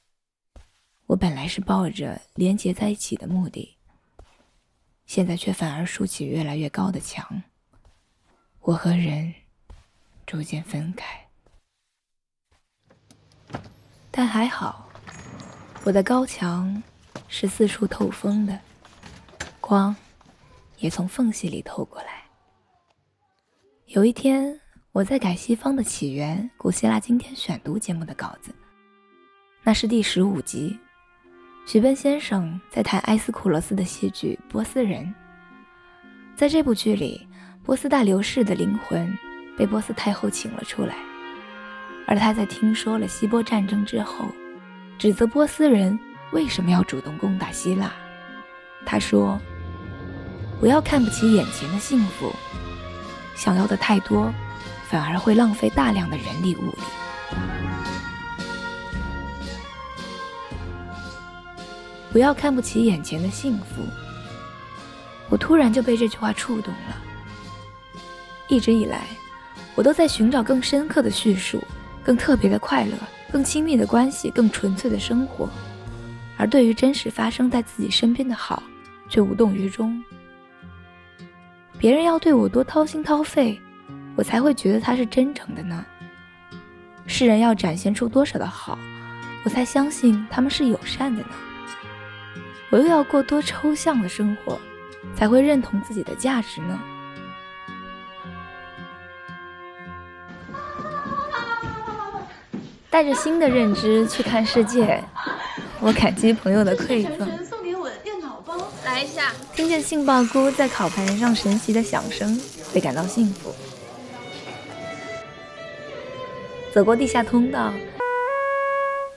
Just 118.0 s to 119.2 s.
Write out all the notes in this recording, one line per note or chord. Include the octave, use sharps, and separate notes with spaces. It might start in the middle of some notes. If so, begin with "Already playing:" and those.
Already playing: B4
C#5